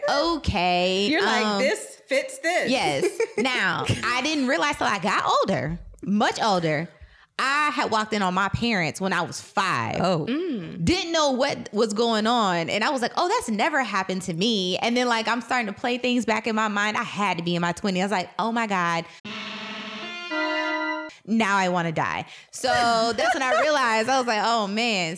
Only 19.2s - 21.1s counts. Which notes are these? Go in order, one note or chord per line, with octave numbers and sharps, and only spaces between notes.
G#3 A3
F4
D#4 B5 F6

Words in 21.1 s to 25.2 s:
now I want to die. So that's when I realized, I was like, oh man.